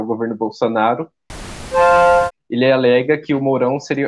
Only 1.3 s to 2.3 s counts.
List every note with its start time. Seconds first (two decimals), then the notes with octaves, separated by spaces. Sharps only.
1.73 C5
1.77 A5
1.80 F5